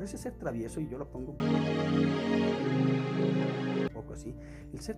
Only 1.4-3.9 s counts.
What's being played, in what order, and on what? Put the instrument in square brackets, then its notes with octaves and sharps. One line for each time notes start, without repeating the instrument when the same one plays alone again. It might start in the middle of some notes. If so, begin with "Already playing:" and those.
Already playing: [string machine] F#2 D#3 A#3 C#4 G#4 D#5
A#4
C3 D#3 F#3 C4 G#4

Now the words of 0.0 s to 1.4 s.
ese ser travieso, y yo lo pongo un